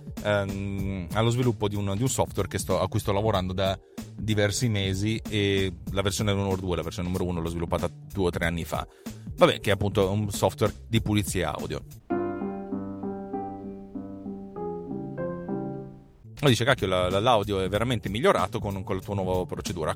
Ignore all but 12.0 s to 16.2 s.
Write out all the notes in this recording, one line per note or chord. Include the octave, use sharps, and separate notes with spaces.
G2 F4
G3
G2
G3
G2 G4
G3
G2
G3
F2 G#4
C#3 E3 G3
F2 C5
C#3 E3 G3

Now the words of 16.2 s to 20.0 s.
Ma dice, cacchio, l'audio è veramente migliorato con, con la tua nuova procedura.